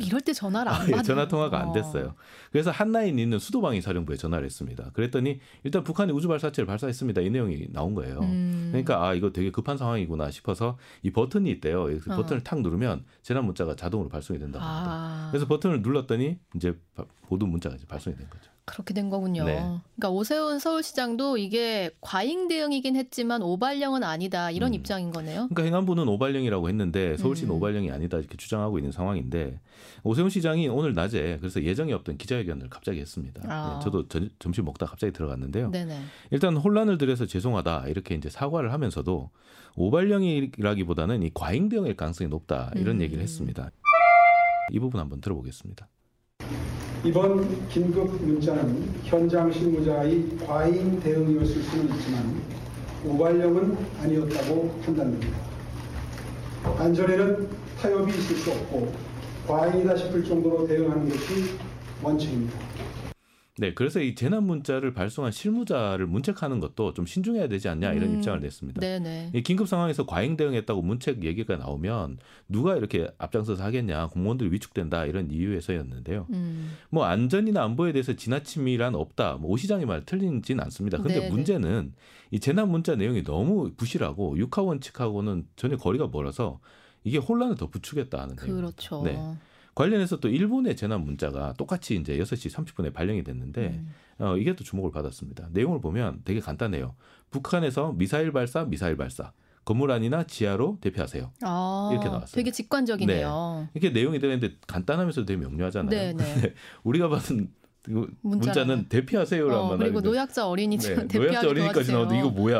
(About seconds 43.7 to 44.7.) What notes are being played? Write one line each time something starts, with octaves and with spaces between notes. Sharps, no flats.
D6
E5
F5